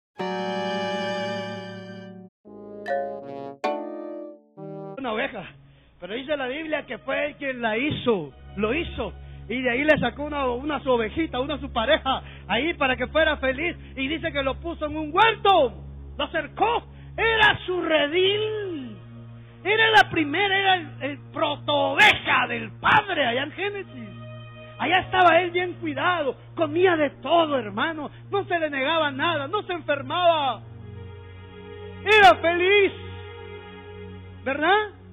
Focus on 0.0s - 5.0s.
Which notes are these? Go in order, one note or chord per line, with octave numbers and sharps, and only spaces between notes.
A2 F#3 G3 D5 G#5 G6
A1 G#3
C#5 F5 A6
C2 A#2 C#3
A3 D4 D#4 F4 D5 F#5 A5
D#3 G3